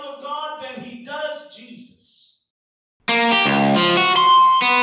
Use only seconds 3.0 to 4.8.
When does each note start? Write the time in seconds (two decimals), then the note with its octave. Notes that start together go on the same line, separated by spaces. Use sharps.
3.09 A#3
3.32 G4
3.45 C#2
3.76 F3
3.97 F#4
4.17 C6
4.62 B3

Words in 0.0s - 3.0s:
of God than he does Jesus?